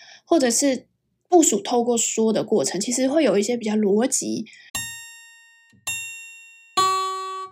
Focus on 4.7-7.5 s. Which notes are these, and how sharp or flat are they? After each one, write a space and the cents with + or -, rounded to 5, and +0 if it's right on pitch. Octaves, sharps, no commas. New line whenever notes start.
A#5 -20
A#5 -35
F#4 +45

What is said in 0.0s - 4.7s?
或者是部署透过说的过程，其实会有一些比较逻辑，